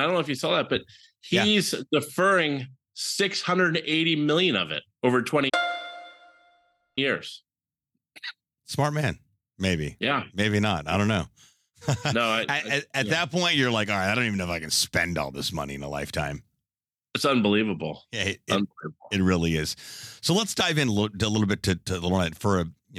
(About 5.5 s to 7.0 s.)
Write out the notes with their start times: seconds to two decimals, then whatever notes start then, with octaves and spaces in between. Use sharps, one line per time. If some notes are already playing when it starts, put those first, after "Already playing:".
5.54 F5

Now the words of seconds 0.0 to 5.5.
i don't know if you saw that but Yeah. he's deferring 680 million of it over 20